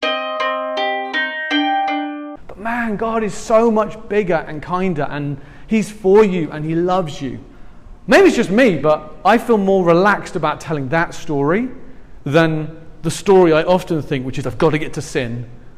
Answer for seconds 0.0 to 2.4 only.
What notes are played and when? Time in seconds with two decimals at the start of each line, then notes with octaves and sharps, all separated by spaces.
0.03 C4 D#5
0.40 C4
0.77 G4
1.14 D#4
1.51 D4 G5
1.88 D4